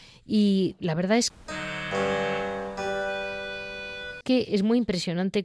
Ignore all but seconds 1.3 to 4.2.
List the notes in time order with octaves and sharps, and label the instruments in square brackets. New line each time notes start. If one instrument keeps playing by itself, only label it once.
[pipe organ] D3 F#3 C5 [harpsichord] D#4
[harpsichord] G2 C#4
[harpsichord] G3 [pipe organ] B4